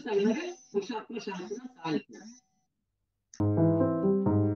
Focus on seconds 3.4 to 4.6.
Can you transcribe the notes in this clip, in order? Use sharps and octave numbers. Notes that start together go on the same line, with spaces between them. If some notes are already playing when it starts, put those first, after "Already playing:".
Already playing: G#2
E3
C4
G3
G#2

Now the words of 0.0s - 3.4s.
sayıları boşaltma şansına sahipler.